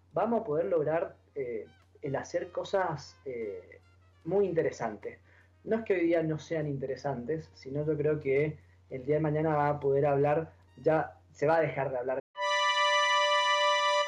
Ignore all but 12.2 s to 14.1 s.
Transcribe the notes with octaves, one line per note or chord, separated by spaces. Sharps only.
D5 B5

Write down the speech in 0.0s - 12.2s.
vamos a poder lograr eh, el hacer cosas eh, muy interesantes. No es que hoy día no sean interesantes, sino yo creo que el día de mañana va a poder hablar, ya se va a dejar de hablar